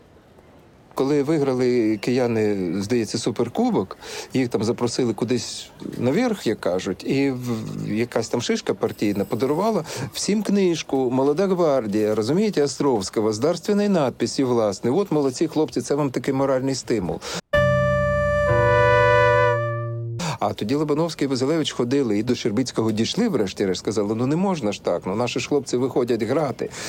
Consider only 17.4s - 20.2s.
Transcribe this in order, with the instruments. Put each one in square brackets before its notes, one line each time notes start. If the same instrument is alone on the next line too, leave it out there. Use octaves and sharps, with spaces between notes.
[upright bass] C2 F#2 [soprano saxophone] D5
[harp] A#2 [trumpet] B4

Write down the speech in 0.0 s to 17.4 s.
Коли виграли кияни, здається, суперкубок, їх там запросили кудись наверх, як кажуть, і якась там шишка партійна подарувала всім книжку Молода гвардія, розумієте, Островського, з дарственною надписі, власне. От молодці хлопці, це вам такий моральний стимул.